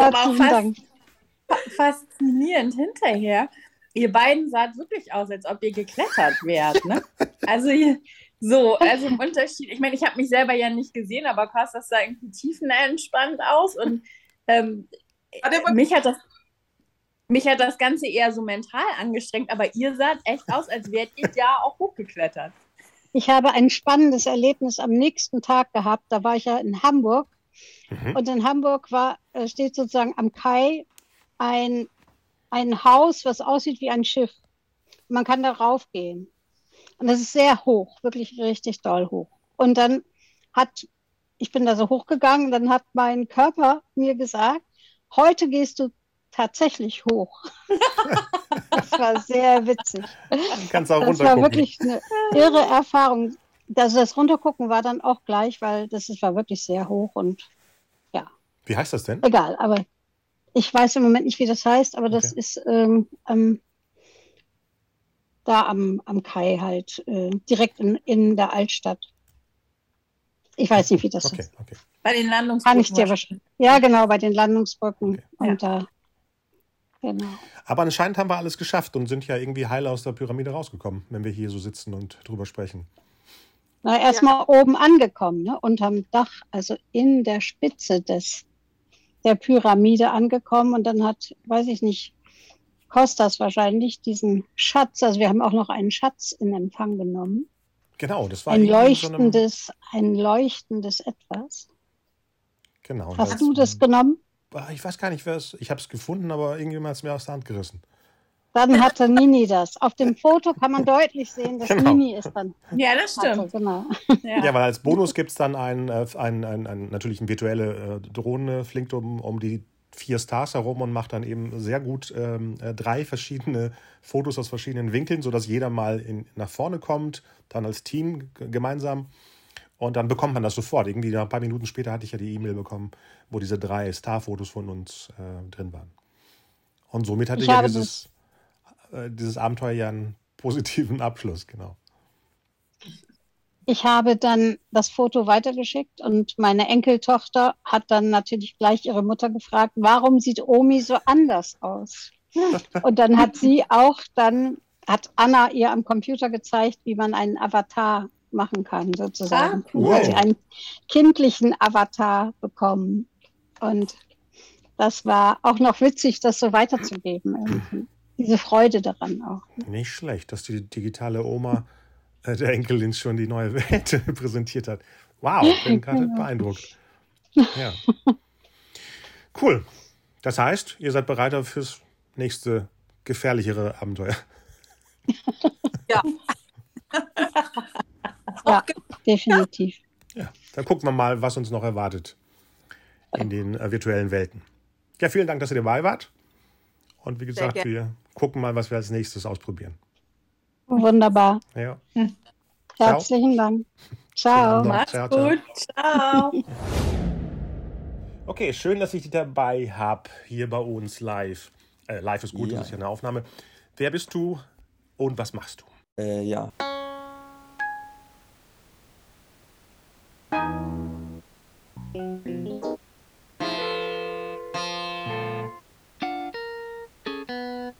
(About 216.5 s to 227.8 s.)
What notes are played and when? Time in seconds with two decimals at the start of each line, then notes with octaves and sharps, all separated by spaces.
216.60 C#4
217.59 G#5 G#6
220.32 E2 D#4 G#5
221.77 B1
221.95 F#3 F#5
222.26 B2 F3
222.46 G#3 C4
222.62 B3 D#4 G4 G#4 A#4 C#5
223.40 F3 D#4 E4 G#4
223.58 A4 B4
224.54 F3
225.06 A#2 A4
226.02 D4 F4 F#5
226.34 A#4
227.06 C#4 G#4 A4
227.29 B3